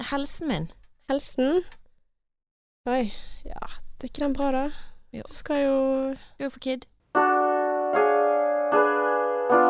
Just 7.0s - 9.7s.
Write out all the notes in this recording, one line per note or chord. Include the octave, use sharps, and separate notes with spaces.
D4 F#4 A4
D4 G#4 C#5 F5
D4 G#4 B4
B3 D4 F4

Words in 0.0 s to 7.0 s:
helsen min. Helsen? Oi, ja, det er ikke den bra, da? Jo. Så skal jo Skal jo få kid.